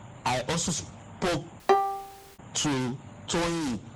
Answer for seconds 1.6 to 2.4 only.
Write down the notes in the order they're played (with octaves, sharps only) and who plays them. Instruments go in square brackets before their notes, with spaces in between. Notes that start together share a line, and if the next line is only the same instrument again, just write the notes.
[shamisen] G4